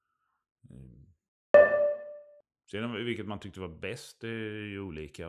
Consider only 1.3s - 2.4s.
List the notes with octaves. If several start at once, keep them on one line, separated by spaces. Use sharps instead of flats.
D5